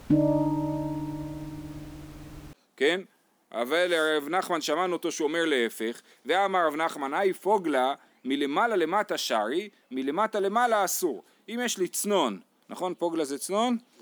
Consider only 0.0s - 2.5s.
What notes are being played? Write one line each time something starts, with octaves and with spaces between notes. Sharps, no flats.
D3 D4 D#4